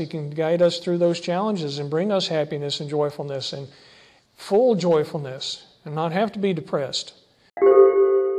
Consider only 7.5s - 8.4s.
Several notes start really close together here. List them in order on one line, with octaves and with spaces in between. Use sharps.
F5 G4 C5 A4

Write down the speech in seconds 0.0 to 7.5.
He can guide us through those challenges and bring us happiness and joyfulness and full joyfulness and not have to be depressed.